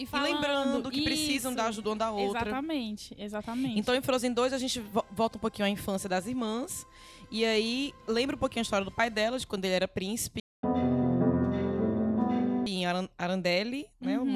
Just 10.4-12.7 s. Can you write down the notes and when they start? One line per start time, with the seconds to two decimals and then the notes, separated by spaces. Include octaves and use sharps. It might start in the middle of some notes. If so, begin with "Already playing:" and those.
10.63 F2 B3
10.82 C3
11.02 F3
11.21 F2
11.40 G3
11.59 G3
11.78 A2
11.98 A2
12.16 G3 B3
12.37 G3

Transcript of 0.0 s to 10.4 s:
e falando. lembrando que Isso. precisam da ajuda uma da outra. exatamente, exatamente. Então, em Frozen 2, a gente vo- volta um pouquinho à infância das irmãs. E aí, lembra um pouquinho a história do pai dela, de quando ele era príncipe